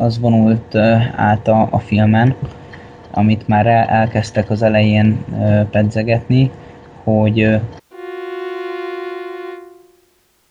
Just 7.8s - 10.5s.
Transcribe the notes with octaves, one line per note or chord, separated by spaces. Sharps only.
F4 F#4